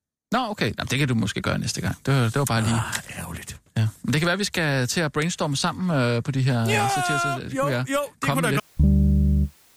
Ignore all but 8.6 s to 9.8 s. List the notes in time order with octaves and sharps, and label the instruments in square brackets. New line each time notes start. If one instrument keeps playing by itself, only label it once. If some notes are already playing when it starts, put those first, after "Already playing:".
[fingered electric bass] D2 G3